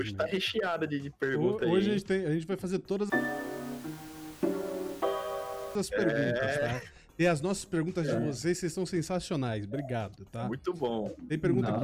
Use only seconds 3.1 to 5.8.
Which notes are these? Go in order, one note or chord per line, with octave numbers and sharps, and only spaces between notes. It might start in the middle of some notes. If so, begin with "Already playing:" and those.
C#3 B3 D#4 F#4 D5 A6
D#3
F#3 G3 C#4 D4 E4
G4 B4 C#5 D#5 E5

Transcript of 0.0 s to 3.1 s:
Hoje tá recheada de, de perguntas Hoje a gente, tem, a gente, vai fazer todas